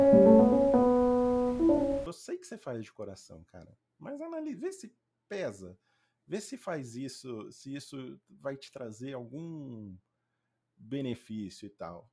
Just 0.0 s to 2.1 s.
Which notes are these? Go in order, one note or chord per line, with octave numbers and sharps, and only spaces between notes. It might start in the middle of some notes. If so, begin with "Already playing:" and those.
Already playing: C#4
G3
A3
B3
C#4
B3
E4
D4
C#4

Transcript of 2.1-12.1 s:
Eu sei que você faz de coração, cara, mas analise, vê se pesa. Vê se faz isso, se isso vai te trazer algum benefício e tal.